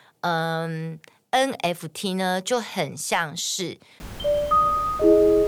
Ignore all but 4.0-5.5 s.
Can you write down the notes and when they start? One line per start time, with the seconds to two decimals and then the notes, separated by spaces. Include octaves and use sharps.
4.20 D5 G7
4.51 D#6
4.99 E4 G#4 D#5